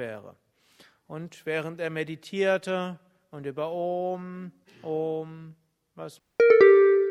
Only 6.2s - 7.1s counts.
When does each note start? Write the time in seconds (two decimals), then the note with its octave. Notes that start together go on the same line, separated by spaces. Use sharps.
6.40 A#4
6.50 A4
6.61 G4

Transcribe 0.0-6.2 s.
wäre. Und während er meditierte und über Om, Om, was